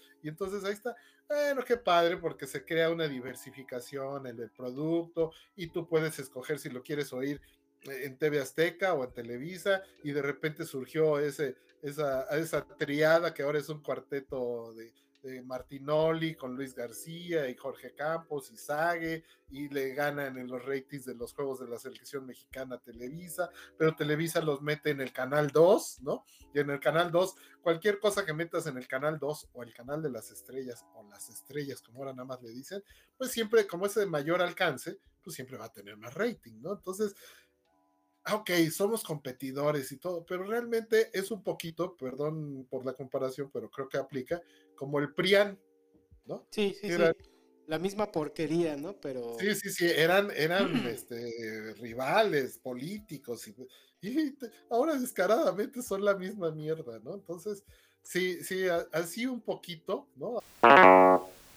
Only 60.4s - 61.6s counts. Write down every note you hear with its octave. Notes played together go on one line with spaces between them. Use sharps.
A#2
C#3
F#3
F#2